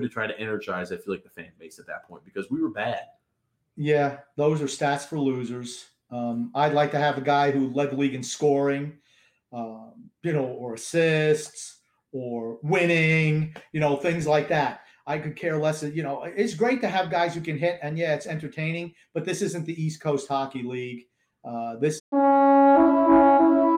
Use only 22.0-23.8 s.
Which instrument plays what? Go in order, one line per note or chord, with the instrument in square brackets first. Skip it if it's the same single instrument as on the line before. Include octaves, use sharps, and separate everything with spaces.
[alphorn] C#4
E4
C#4
E4